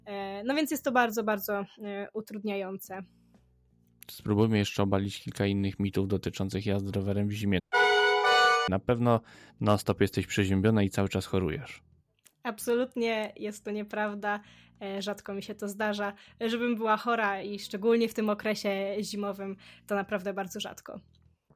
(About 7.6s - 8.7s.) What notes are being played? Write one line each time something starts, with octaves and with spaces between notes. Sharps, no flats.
G#4 A#4 B4 F#5
A#4 B4 D5 F#5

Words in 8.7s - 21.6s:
Na pewno na stop jesteś przeziębiona i cały czas chorujesz. Absolutnie jest to nieprawda. E, rzadko mi się to zdarza, żebym była chora i szczególnie w tym okresie zimowym to naprawdę bardzo rzadko.